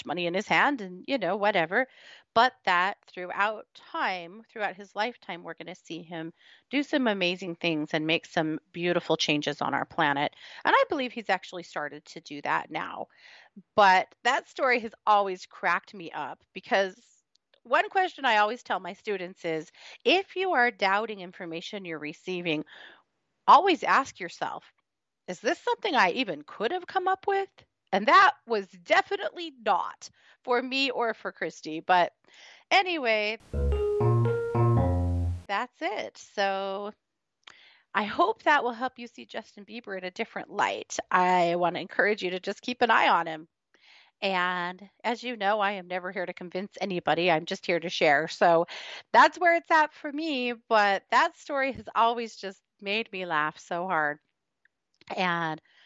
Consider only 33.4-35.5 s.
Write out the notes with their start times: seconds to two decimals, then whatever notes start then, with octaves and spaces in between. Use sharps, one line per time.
33.54 C#2
33.72 G#4
34.01 A#2
34.25 A#4
34.55 A#2
34.77 F2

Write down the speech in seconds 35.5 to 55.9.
that's it. So I hope that will help you see Justin Bieber in a different light. I want to encourage you to just keep an eye on him. And as you know, I am never here to convince anybody. I'm just here to share. So that's where it's at for me. But that story has always just made me laugh so hard. And